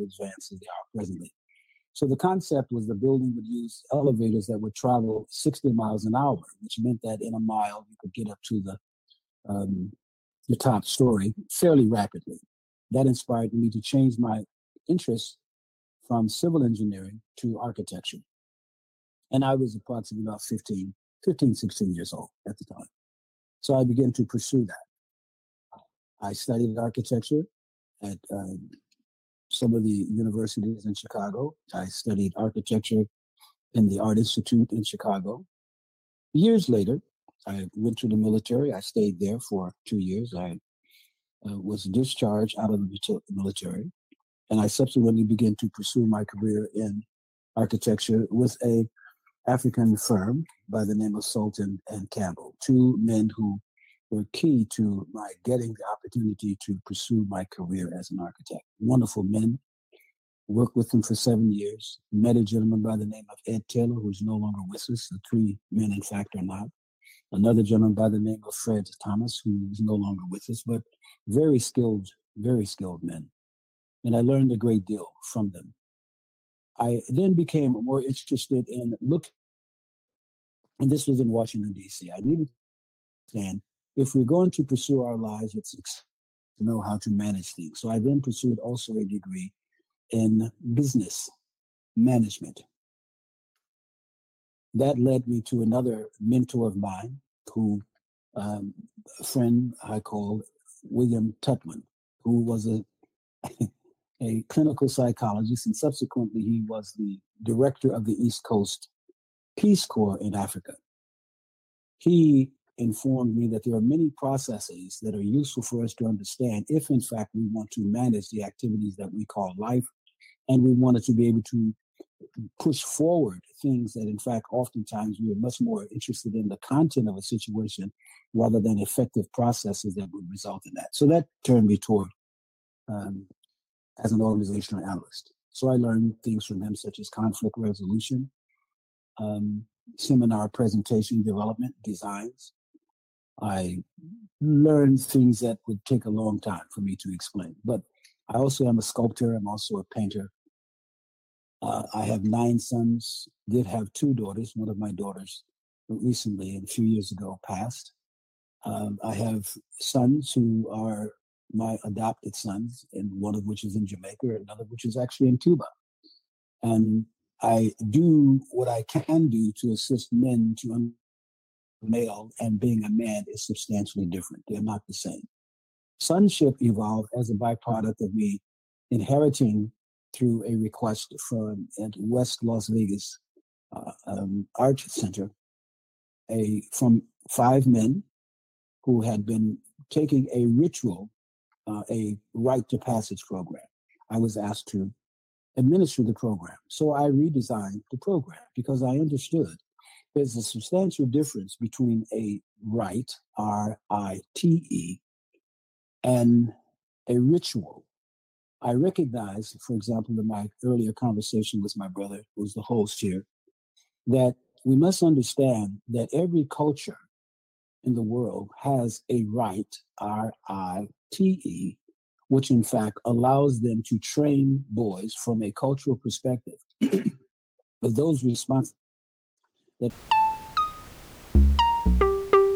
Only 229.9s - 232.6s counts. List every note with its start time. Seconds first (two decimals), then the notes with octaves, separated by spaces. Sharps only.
230.11 A5
230.57 D#6
231.35 C#2
231.59 A#5
231.86 B1
232.01 G4
232.33 G4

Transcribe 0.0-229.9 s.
advanced as they are presently. So the concept was the building would use elevators that would travel 60 miles an hour, which meant that in a mile you could get up to the um, the top story fairly rapidly. That inspired me to change my interest from civil engineering to architecture. And I was approximately about 15, 15, 16 years old at the time. So I began to pursue that. I studied architecture at um, some of the universities in Chicago. I studied architecture in the Art Institute in Chicago. Years later, I went to the military. I stayed there for two years. I uh, was discharged out of the military, and I subsequently began to pursue my career in architecture with a African firm by the name of Sulton and Campbell, two men who were key to my getting the opportunity to pursue my career as an architect. Wonderful men. Worked with them for seven years. Met a gentleman by the name of Ed Taylor, who's no longer with us. The three men, in fact, are not. Another gentleman by the name of Fred Thomas, who is no longer with us, but very skilled, very skilled men. And I learned a great deal from them. I then became more interested in look, and this was in Washington, D.C. I needed to understand if we're going to pursue our lives, it's to know how to manage things. So I then pursued also a degree in business management. That led me to another mentor of mine, who um, a friend I called William Tutman, who was a a clinical psychologist, and subsequently he was the director of the East Coast Peace Corps in Africa. He informed me that there are many processes that are useful for us to understand if, in fact, we want to manage the activities that we call life and we wanted to be able to push forward things that, in fact, oftentimes we are much more interested in the content of a situation rather than effective processes that would result in that. So that turned me toward um, as an organizational analyst. So I learned things from him, such as conflict resolution, um, seminar presentation development, designs, I learned things that would take a long time for me to explain. But I also am a sculptor. I'm also a painter. Uh, I have nine sons. Did have two daughters. One of my daughters recently, a few years ago, passed. Um, I have sons who are my adopted sons, and one of which is in Jamaica, another which is actually in Cuba. And I do what I can do to assist men to male and being a man is substantially different. They're not the same. Sonship evolved as a byproduct of me inheriting through a request from at West Las Vegas uh, um, Art Center, a from five men who had been taking a ritual, uh, a rite to passage program. I was asked to administer the program, so I redesigned the program because I understood there's a substantial difference between a rite, R I T E, and a ritual. I recognize, for example, in my earlier conversation with my brother, who's the host here, that we must understand that every culture in the world has a rite, R I T E, which in fact allows them to train boys from a cultural perspective with those responsibilities that